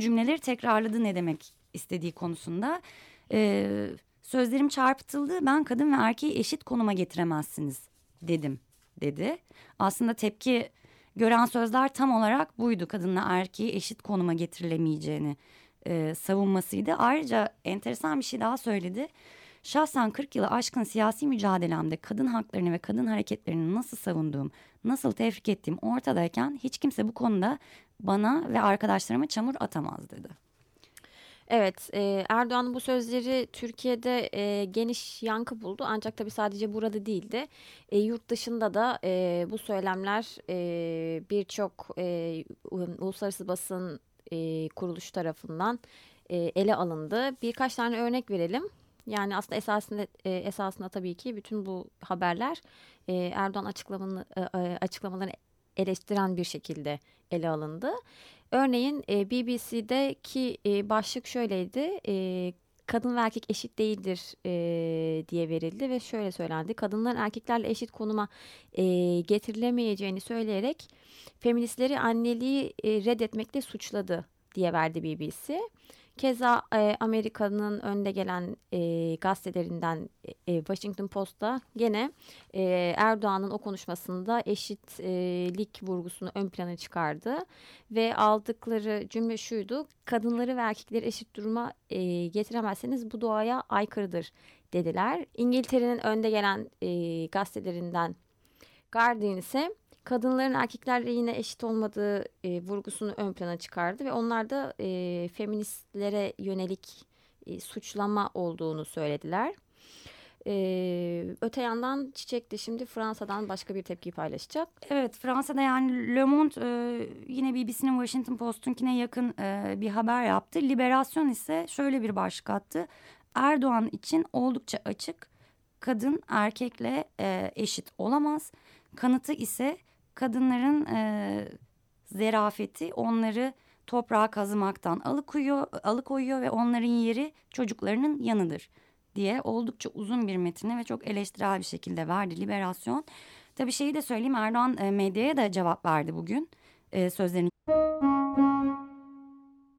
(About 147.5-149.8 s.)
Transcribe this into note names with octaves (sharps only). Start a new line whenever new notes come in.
D#4
C#4
C#4